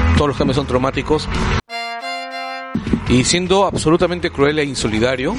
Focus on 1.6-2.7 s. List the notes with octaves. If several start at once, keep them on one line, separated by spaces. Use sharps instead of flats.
A#3 F5
C4 F5
F5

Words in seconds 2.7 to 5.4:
Y siendo absolutamente cruel e insolidario,